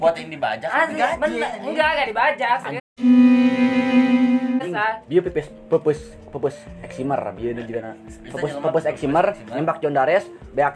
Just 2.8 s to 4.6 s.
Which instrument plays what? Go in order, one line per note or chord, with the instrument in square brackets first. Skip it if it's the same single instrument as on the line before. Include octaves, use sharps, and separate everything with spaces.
[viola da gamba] B3 C4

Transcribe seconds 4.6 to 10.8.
seriusan. Dia pepes pepes pepes eksimer dia juga Bisa pepes pepes eksimer nembak John Dares beak